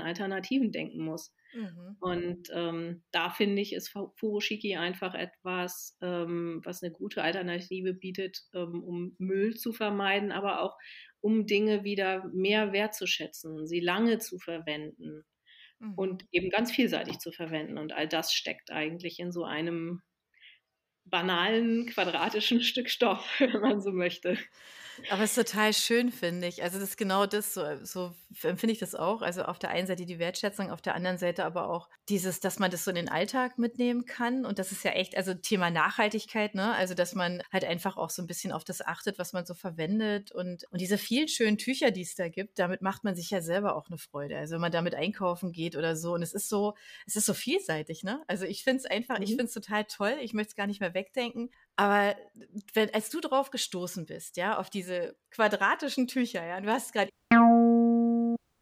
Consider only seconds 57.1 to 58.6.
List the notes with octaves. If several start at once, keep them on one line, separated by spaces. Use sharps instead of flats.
A#3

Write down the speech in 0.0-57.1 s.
Alternativen denken muss. Mhm. Und ähm, da finde ich, ist Furoshiki einfach etwas, ähm, was eine gute Alternative bietet, ähm, um Müll zu vermeiden, aber auch um Dinge wieder mehr wertzuschätzen, sie lange zu verwenden mhm. und eben ganz vielseitig zu verwenden. Und all das steckt eigentlich in so einem banalen quadratischen Stück Stoff, wenn man so möchte. Aber es ist total schön, finde ich. Also das ist genau das, so, so empfinde ich das auch. Also auf der einen Seite die Wertschätzung, auf der anderen Seite aber auch dieses, dass man das so in den Alltag mitnehmen kann. Und das ist ja echt, also Thema Nachhaltigkeit, ne? Also dass man halt einfach auch so ein bisschen auf das achtet, was man so verwendet. Und, und diese vielen schönen Tücher, die es da gibt, damit macht man sich ja selber auch eine Freude. Also wenn man damit einkaufen geht oder so. Und es ist so, es ist so vielseitig, ne? Also ich finde es einfach, mhm. ich finde es total toll. Ich möchte es gar nicht mehr wegdenken. Aber wenn, als du drauf gestoßen bist, ja, auf diese quadratischen Tücher, ja, du hast gerade